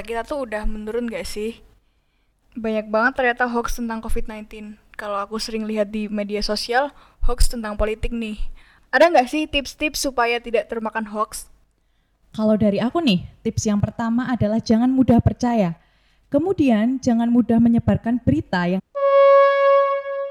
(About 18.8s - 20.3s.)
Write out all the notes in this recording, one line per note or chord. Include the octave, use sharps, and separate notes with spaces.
C#5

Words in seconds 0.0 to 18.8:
kita tuh udah menurun gak sih? Banyak banget ternyata hoax tentang COVID-19. Kalau aku sering lihat di media sosial, hoax tentang politik nih. Ada nggak sih tips-tips supaya tidak termakan hoax? Kalau dari aku nih, tips yang pertama adalah jangan mudah percaya. Kemudian, jangan mudah menyebarkan berita yang